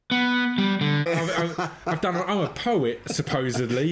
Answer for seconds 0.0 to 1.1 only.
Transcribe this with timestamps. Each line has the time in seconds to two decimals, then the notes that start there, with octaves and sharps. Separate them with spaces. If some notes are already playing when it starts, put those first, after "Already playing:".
0.11 B3
0.58 G3
0.81 D3